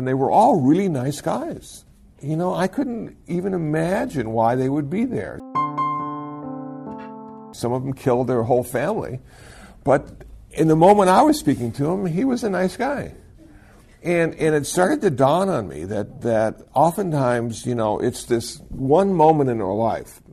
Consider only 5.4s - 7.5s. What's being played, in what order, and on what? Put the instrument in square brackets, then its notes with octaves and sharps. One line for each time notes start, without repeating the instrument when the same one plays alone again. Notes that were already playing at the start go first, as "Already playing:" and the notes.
Already playing: [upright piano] C4
[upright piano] D3 [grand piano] C6
[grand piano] C6
[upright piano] D3
C4
A3